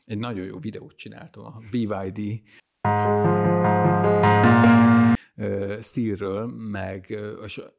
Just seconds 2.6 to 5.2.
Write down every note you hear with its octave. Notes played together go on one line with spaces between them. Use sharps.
G#2
G#3
F3
F3
G#2
F3
G#3
G#2
A#2
A#3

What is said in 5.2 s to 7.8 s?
uh, szírről, meg uh,